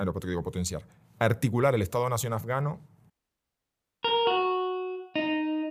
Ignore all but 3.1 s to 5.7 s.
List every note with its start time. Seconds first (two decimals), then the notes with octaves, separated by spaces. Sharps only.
4.04 A#4
4.27 F#4
5.16 D#4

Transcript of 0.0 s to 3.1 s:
digo potenciar, articular el Estado-Nación afgano